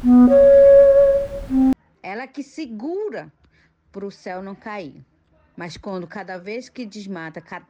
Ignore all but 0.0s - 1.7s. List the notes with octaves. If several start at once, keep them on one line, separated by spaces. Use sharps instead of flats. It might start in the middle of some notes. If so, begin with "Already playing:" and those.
B3
C#5
C4